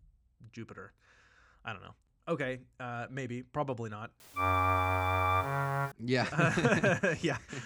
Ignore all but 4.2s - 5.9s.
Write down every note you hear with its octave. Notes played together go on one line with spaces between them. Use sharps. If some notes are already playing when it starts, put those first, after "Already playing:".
F#2 D6
C#3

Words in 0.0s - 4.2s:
Jupiter. I don't know. Okay, uh, maybe, probably not.